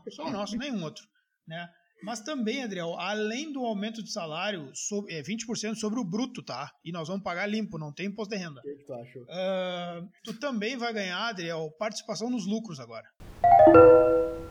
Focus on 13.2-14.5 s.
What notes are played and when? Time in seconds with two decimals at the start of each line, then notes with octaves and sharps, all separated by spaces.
13.44 F5
13.51 G5
13.59 D#5
13.67 E4
13.74 B4